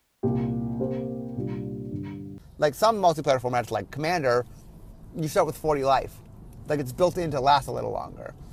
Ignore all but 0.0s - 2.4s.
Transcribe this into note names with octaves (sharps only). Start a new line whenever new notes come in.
C2 A#2 A#3 G4
C3 A#3 G4 C5
C2 A#2 G3 D4 F4
G2 D3 G3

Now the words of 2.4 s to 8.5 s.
like some multiplayer formats like Commander, you start with 40 life. Like it's built in to last a little longer,